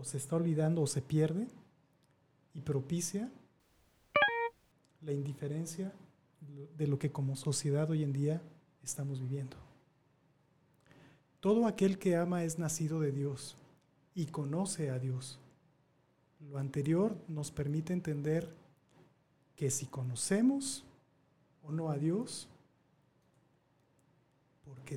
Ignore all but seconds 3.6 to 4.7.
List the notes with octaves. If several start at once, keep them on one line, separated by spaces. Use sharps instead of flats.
D5
G#5
A#4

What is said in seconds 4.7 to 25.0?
la indiferencia de lo que como sociedad hoy en día estamos viviendo. Todo aquel que ama es nacido de Dios y conoce a Dios. Lo anterior nos permite entender que si conocemos o no a Dios, porque